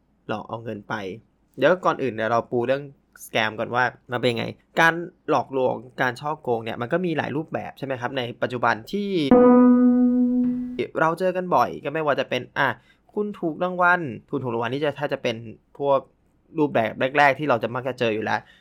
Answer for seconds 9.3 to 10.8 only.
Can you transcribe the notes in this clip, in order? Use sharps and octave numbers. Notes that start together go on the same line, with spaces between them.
B3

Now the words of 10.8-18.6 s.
เราเจอกันบ่อยก็ไม่ว่าจะเป็นอะคุณถูกรางวัลคุณถูกรางวัลนี่จะถ้าจะเป็นพวกรูปแบบแรก ๆ ที่เราจะมักจะเจออยู่แล้ว